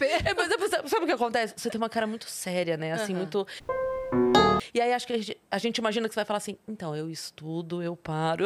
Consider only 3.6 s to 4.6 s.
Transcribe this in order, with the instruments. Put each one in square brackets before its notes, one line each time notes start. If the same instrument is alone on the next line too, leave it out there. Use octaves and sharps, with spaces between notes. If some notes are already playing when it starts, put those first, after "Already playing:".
[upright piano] C5
B2
[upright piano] D#1 A4 [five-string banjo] G#4